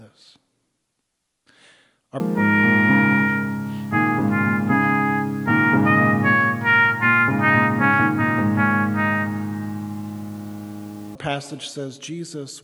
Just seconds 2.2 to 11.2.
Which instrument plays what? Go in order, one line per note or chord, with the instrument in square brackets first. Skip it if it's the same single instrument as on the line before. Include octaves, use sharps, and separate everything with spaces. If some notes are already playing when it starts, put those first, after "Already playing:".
Already playing: [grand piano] D#3 F3 G#3 A#3
[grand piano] G#2 [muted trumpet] A#4
[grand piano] A#2
G#2 C#3
[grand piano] A#2 D#3 [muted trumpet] G#4
[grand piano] G#2 C#3
[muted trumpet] F4
[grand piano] A#2
[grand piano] G#2 C#3 [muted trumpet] G#4
[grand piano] A#2 D#3 [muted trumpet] A#4
[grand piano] G#2 C#3
[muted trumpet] D#5
[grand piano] A#2
[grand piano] A#2 [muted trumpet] C#5
[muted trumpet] A#4
[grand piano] A#2 [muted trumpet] F4
[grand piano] G#2 C#3
[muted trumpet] D#4
[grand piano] A#2
[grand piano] G#2 C#3 [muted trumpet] C#4
[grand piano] A#2 D#3
[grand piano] A#2 [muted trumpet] D#4
[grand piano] G#2
[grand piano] A#2 [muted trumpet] C#4
[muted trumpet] D#4